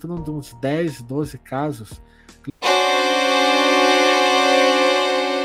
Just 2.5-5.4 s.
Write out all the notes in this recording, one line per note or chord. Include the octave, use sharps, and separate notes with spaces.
C#4 D4 F#4 C5